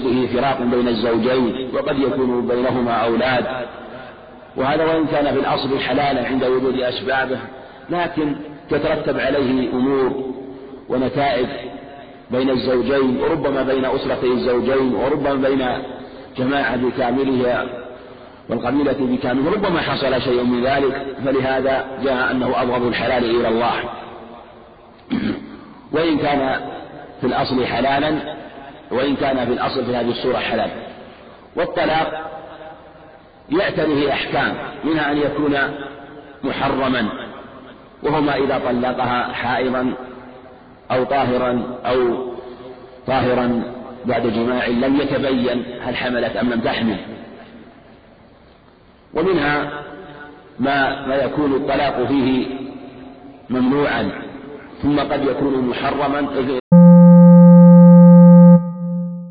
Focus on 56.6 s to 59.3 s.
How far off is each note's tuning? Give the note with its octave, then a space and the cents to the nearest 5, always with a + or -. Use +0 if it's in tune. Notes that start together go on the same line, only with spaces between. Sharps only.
F3 +0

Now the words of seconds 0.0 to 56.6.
به فراق بين الزوجين وقد يكون بينهما أولاد. وهذا وإن كان في الأصل حلالا عند وجود أسبابه لكن تترتب عليه أمور ونتائج بين الزوجين وربما بين أسرتي الزوجين وربما بين جماعة بكاملها والقبيلة بكاملها ربما حصل شيء من ذلك فلهذا جاء أنه أبغض الحلال إلى الله. وإن كان في الأصل حلالا وإن كان في الأصل في هذه الصورة حلال. والطلاق يعتريه أحكام منها أن يكون محرما وهما إذا طلقها حائضا أو طاهرا أو طاهرا بعد جماع لم يتبين هل حملت أم لم تحمل. ومنها ما ما يكون الطلاق فيه ممنوعا ثم قد يكون محرما